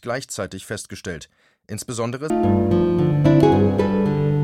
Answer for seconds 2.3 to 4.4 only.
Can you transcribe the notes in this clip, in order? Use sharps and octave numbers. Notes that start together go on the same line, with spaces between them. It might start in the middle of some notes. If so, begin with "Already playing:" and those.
Already playing: A3 D#4 F4
G2
F3
D3
C4 D4 E4
F#4 G#4
G2
G3 A4 B4
D3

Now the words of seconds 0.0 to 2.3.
gleichzeitig festgestellt Insbesondere